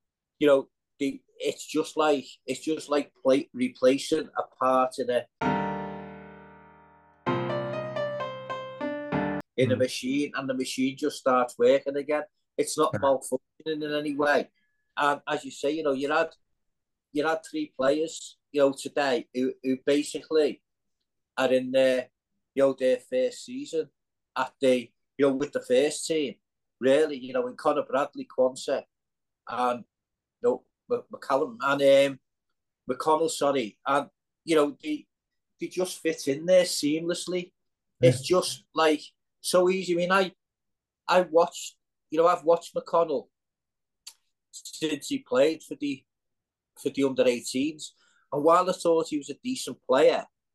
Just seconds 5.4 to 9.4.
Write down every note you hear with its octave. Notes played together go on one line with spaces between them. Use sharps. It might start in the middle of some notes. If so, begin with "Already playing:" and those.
D#2 D3 G3 A#4
C2 A#2 F3 C5
D5
D#5
D5
C5
C5
D4
D#2 D3 G3 D4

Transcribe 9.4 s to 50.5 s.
in mm. a machine and the machine just starts working again. It's not malfunctioning in any way. And as you say, you know, you had you had three players, you know, today who, who basically are in their you know their first season at the you know with the first team. Really, you know, in Conor Bradley, Quansah, and you know, McCallum and um, McConnell, sorry, and you know they they just fit in there seamlessly. Yeah. It's just like so easy. I mean, I I watched, you know, I've watched McConnell since he played for the for the under 18s. And while I thought he was a decent player,